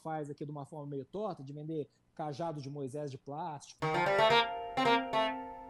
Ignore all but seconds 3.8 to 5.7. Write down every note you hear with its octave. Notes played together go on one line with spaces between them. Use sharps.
D#3
F3
G3
A3
A#3
C4
A#3
A3